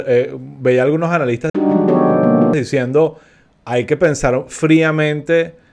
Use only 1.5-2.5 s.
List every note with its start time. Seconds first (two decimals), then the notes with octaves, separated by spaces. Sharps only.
1.55 G3 D4 D#4 F#4 G4
1.69 D3 F3 F#3 G#3 G4
1.88 F3 B3 G4 A4 C#5
2.07 B2 D3 G3
2.23 A#3
2.38 D3 F4